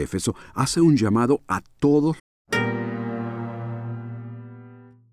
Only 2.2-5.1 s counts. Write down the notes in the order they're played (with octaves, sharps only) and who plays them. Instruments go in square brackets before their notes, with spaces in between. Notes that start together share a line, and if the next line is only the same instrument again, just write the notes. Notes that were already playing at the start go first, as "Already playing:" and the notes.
[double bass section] A#2 [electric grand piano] G3 B3 A#6 [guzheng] A#4